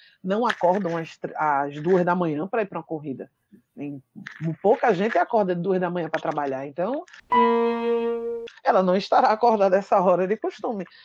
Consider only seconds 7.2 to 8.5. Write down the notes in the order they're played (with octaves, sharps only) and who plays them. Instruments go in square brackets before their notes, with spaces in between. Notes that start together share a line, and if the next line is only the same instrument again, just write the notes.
[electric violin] A#3 [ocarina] A#4 [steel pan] B5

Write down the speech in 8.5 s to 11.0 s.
ela não estará acordada essa hora de costume.